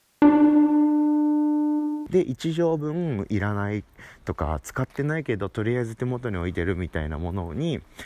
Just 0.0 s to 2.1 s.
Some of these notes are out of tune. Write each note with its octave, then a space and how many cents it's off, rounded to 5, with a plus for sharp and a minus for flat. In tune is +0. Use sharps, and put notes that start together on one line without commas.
D4 +30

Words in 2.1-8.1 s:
で、1畳分いらない とか、使ってないけど、とりあえず手元に置いてるみたいなものに